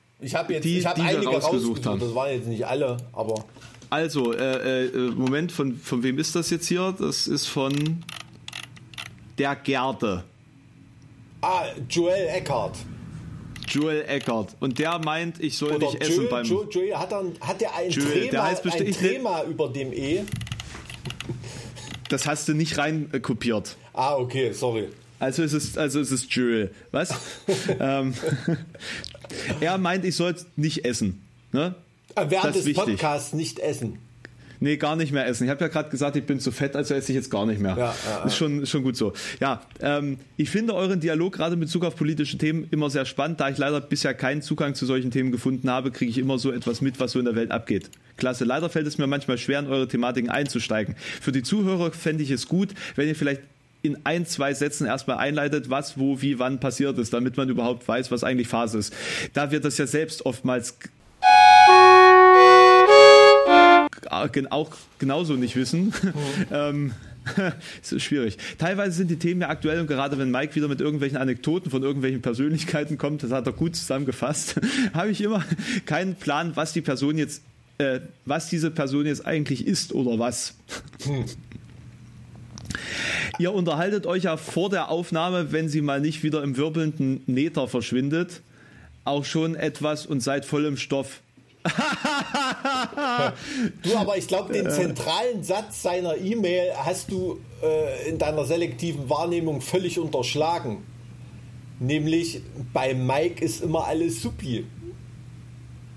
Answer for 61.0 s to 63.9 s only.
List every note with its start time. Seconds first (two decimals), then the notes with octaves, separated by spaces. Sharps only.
61.25 F#5 G#5
61.68 F#4
62.36 B4
62.88 G#4 C#5
63.47 D4 F4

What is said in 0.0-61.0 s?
Ich habe jetzt die, ich hab einige rausgesucht, haben. das waren jetzt nicht alle, aber. Also, äh, äh, Moment, von, von wem ist das jetzt hier? Das ist von der Gerde. Ah, Joel Eckhardt. Joel Eckert. Und der meint, ich soll Oder nicht Joel, essen beim. Joel, Joel hat, dann, hat der ein Joel, Thema, der ein Thema über dem E? Das hast du nicht rein äh, kopiert. Ah, okay, sorry. Also es ist, also es ist Joel. Was? ähm, er meint, ich soll nicht essen. Ne? Während des Podcasts nicht essen. Nee, gar nicht mehr essen. Ich habe ja gerade gesagt, ich bin zu fett, also esse ich jetzt gar nicht mehr. Ja, ja, ist, schon, ist schon gut so. Ja, ähm, ich finde euren Dialog gerade in Bezug auf politische Themen immer sehr spannend. Da ich leider bisher keinen Zugang zu solchen Themen gefunden habe, kriege ich immer so etwas mit, was so in der Welt abgeht. Klasse. Leider fällt es mir manchmal schwer, in eure Thematiken einzusteigen. Für die Zuhörer fände ich es gut, wenn ihr vielleicht in ein, zwei Sätzen erstmal einleitet, was, wo, wie, wann passiert ist, damit man überhaupt weiß, was eigentlich Phase ist. Da wir das ja selbst oftmals